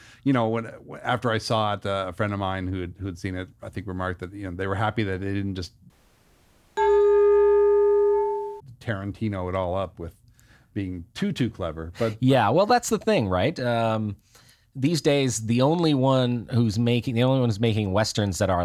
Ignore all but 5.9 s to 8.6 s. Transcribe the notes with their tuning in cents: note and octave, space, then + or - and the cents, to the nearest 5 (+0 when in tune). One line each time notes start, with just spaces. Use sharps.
G#4 -25 A5 +0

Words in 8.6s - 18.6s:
Tarantino it all up with being too too clever, but Yeah, well, that's the thing, right? Um, these days, the only one who's making the only one who's making westerns that are